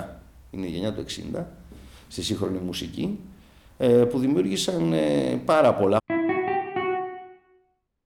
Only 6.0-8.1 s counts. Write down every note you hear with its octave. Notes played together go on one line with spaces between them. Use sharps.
E4
F#4
G4
F#4